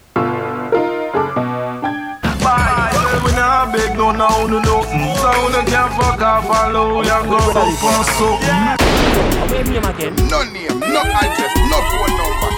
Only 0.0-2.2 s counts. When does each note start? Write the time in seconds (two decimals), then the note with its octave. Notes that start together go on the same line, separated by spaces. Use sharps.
0.16 G1 B2 F4 C#6 E6
0.72 D#4 F4 A#4
1.14 F#1 G#4 A4 D6
1.36 B2 D#5
1.82 D4 G5 G#6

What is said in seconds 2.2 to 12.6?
Bye. We nah beg no now no nothing So no can fuck off follow You go up for something Where name again? No name, no address, no phone number.